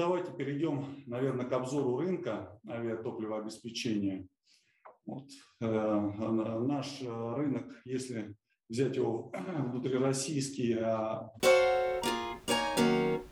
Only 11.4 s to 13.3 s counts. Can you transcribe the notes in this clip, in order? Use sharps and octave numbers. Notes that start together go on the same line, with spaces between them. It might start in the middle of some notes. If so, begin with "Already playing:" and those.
F#4 A4 C5 C#5 F5 F#5
A#3 F4 G#4
A#3 D#4 C#5 G#5 A#5
D#3 F#3 A#3 C#4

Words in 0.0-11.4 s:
давайте перейдем, наверное, к обзору рынка авиатопливообеспечения. Вот. Э, наш рынок, если взять его внутрироссийский а